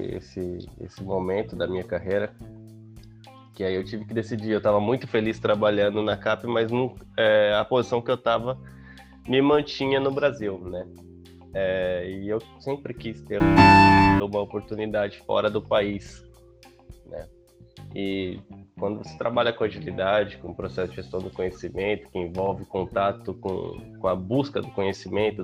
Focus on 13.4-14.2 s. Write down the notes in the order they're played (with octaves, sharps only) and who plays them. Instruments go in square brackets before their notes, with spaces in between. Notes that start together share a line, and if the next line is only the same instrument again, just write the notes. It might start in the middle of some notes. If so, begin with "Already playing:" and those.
Already playing: [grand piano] G2 E3
[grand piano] G2 [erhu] A5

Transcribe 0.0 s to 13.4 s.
esse, esse momento da minha carreira. Que aí eu tive que decidir. Eu estava muito feliz trabalhando na CAP, mas não, é, a posição que eu estava me mantinha no Brasil, né? É, e eu sempre quis ter